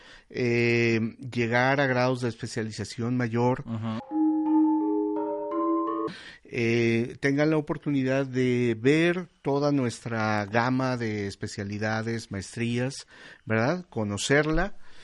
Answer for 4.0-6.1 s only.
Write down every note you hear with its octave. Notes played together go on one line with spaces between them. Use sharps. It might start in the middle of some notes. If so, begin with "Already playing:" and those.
Already playing: C5 G#5
D#4
D#4 A5
G#4
D5 A#5
E4 C6
A4 C#6